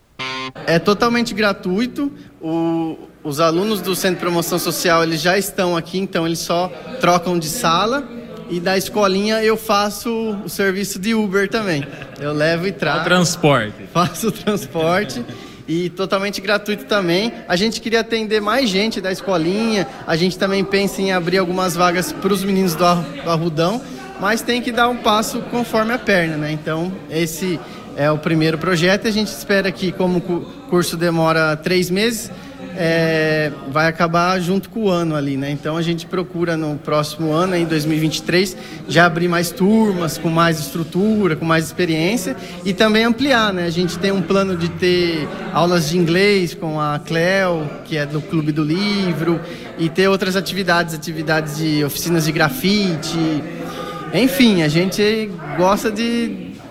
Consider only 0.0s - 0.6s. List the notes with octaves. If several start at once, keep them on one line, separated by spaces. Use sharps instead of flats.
C3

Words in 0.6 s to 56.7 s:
É totalmente gratuito. O, os alunos do Centro de Promoção Social eles já estão aqui, então eles só trocam de sala. E da escolinha eu faço o serviço de Uber também. Eu levo e trago. O transporte. Faço o transporte e totalmente gratuito também. A gente queria atender mais gente da escolinha. A gente também pensa em abrir algumas vagas para os meninos do Arrudão mas tem que dar um passo conforme a perna, né? Então, esse é o primeiro projeto. A gente espera que, como o curso demora três meses, é, vai acabar junto com o ano ali, né? Então a gente procura no próximo ano, em 2023, já abrir mais turmas, com mais estrutura, com mais experiência e também ampliar, né? A gente tem um plano de ter aulas de inglês com a Cleo, que é do Clube do Livro, e ter outras atividades, atividades de oficinas de grafite, enfim, a gente gosta de,